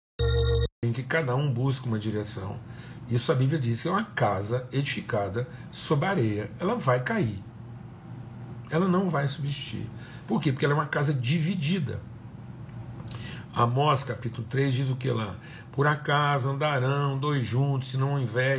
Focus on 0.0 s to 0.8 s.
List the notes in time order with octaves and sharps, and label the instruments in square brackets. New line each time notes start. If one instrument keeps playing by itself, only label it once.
[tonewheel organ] C#2 A#2 A#4